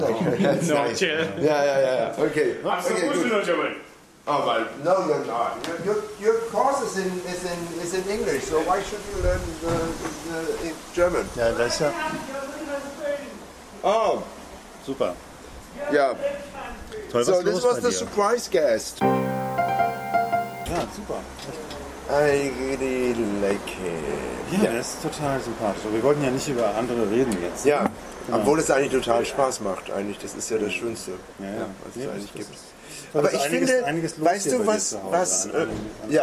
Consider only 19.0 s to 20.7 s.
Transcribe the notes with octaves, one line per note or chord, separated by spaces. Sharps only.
C2 C3 G3 C4 G5
F5
G5
F5
F5
F5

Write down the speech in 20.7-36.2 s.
Ja, super. I really like him. Ja, der ist total sympathisch. Wir wollten ja nicht über andere reden jetzt. Ja, Genau. obwohl es eigentlich total Spaß macht. Eigentlich, das ist ja das Schönste, Ja, ja. was es das- eigentlich das gibt. Aber ich einiges, finde, einiges los weißt du was, was, an, äh, einem, an, ja,